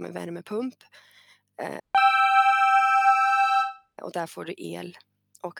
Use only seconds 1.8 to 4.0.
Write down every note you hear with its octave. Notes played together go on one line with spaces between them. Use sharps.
G5 E6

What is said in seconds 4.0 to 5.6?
och där får du el och